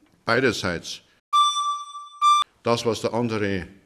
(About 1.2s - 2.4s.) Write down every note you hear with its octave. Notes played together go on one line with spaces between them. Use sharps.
D6
D6